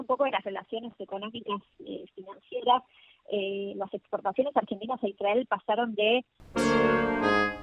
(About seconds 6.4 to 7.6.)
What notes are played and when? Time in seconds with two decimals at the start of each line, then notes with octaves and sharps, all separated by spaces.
6.56 D2 F#3 A3 A#3 D4 C5 C#5
7.22 G#2 G#4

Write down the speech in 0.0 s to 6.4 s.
un poco de las relaciones económicas eh, financieras, eh, las exportaciones argentinas a Israel pasaron de